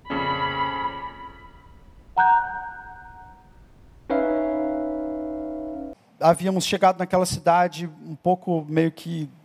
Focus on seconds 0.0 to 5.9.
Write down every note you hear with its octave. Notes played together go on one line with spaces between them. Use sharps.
F2 A#2 C#3 C#4 B5
F#5 A#5 F#6 G6
C#4 D#4 B4 C#5 E5 F5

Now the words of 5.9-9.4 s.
havíamos chegado naquela cidade um pouco meio que